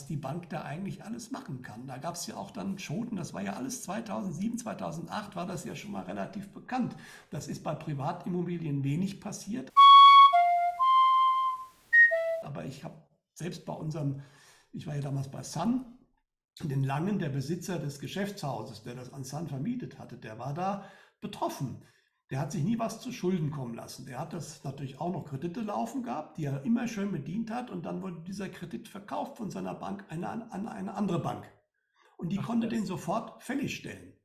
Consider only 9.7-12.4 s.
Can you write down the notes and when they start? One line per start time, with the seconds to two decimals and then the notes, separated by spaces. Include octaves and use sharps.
9.77 C#6
10.33 F5
10.79 C6
11.93 A#6
12.11 E5